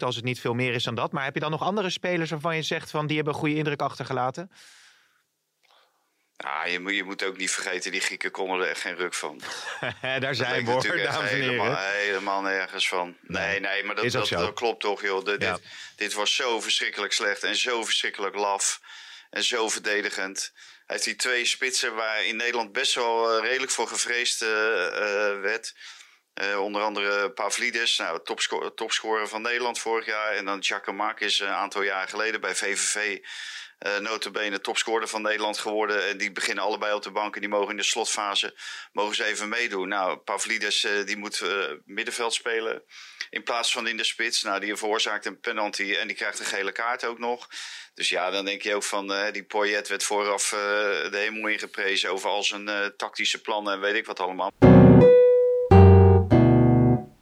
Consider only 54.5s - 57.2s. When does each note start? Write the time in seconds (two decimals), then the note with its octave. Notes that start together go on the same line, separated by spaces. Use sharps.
54.62 D#2 B2 F#3 G3 C4 C#4
55.01 B4
55.71 F#2 G#3 G4
56.31 D2 B2 E4